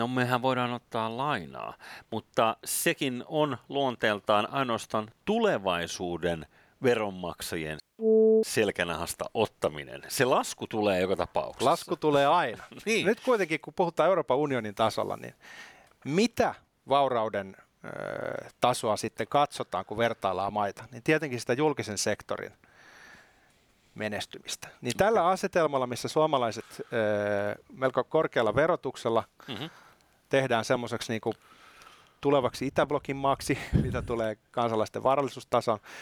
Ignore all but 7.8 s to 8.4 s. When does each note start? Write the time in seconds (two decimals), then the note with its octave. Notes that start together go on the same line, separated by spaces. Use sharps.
8.02 A3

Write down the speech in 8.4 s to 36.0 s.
selkänahasta ottaminen. Se lasku tulee joka tapauksessa. Lasku tulee aina. niin. Nyt kuitenkin, kun puhutaan Euroopan unionin tasolla, niin mitä vaurauden tasoa sitten katsotaan, kun vertaillaan maita, niin tietenkin sitä julkisen sektorin menestymistä. Niin okay. tällä asetelmalla, missä suomalaiset melko korkealla verotuksella mm-hmm. tehdään semmoiseksi niin tulevaksi Itäblokin maaksi, mitä tulee kansalaisten varallisuustasoon,